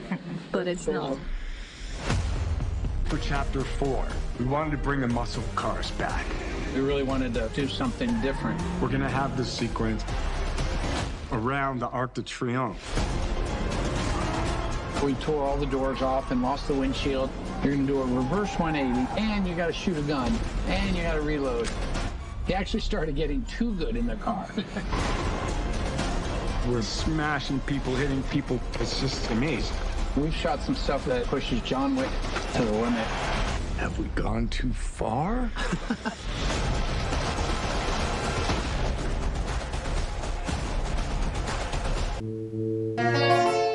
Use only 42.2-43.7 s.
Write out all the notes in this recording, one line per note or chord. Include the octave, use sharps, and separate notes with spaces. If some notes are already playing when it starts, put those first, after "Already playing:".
Already playing: A2
A2
A#2 A#3
C#4
F4
A4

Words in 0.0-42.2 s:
but it's not. For chapter four, we wanted to bring the muscle cars back. We really wanted to do something different. We're gonna have this sequence around the Arc de Triomphe. We tore all the doors off and lost the windshield. You're gonna do a reverse 180, and you gotta shoot a gun, and you gotta reload. He actually started getting too good in the car. We're smashing people, hitting people. It's just amazing. We've shot some stuff that pushes John Wick to the limit. Have we gone too far?